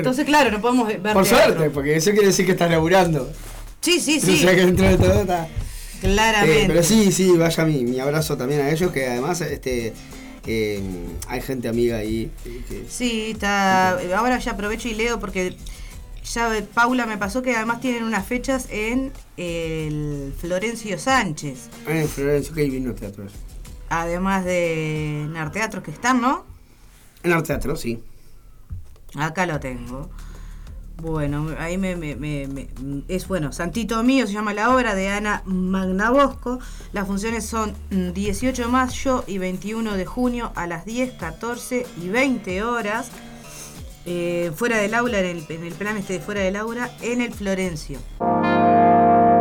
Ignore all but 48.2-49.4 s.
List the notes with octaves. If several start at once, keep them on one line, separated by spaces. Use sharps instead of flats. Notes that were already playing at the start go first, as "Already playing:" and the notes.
Already playing: G#2 F3 A#3
F4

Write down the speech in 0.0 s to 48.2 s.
Entonces, claro, no podemos ver por suerte, porque eso quiere decir que estás laburando. Sí, sí, O sí, sea que dentro de todo está. claramente. Eh, pero sí, sí, vaya mi, mi abrazo también a ellos, que además este eh, hay gente amiga ahí. que- Sí, está. Ahora ya aprovecho y leo porque ya Paula me pasó que además tienen unas fechas en el Florencio Sánchez, Ah, en Florencio, que vino teatro eso. además de en Arteatros que están, ¿no? En Arte Teatro, sí. Acá lo tengo. Bueno, ahí me, me- me- me- es bueno, Santito Mío se llama la obra de Ana Magnabosco. Las funciones son mm, 18 de mayo y 21 de junio a las 10, 14 y 20 horas. Eh, fuera del aula, en el, en el plan este de fuera del aula, en el Florencio.